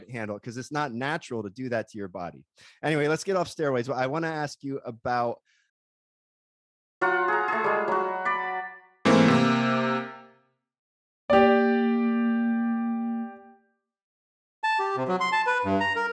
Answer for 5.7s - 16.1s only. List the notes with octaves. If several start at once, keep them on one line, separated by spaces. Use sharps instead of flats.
F#3 F4 F#4 F#5
G#4 A#5
A3 G#4
G3 G#3
F#3 F#4
D5 B5
G#2 E3 A3 A#3 C4
C3 A#3
A#3 G4 D5
A5
G4
C3
F#3
C6
A5
B4
G2
A#5
A#4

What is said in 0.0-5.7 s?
could handle it because it's not natural to do that to your body. Anyway, let's get off steroids. I want to ask you about